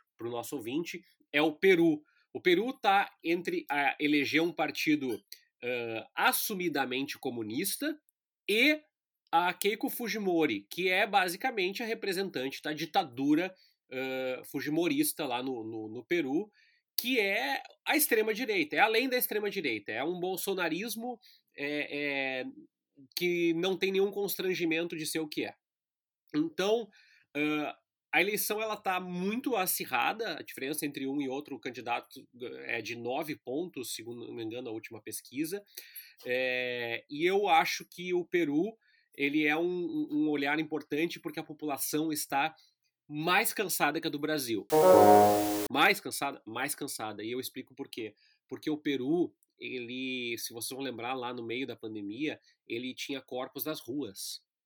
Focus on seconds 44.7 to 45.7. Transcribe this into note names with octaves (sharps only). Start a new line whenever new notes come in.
D#3
F#3
G#2